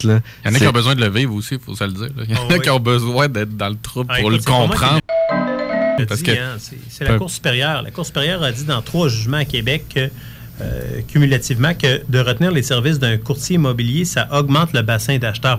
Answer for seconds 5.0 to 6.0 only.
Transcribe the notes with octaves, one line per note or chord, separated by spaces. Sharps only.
E5
D3 F#3 B3 D4 D5
C5
D5
F#3 A3 C4 E5
E5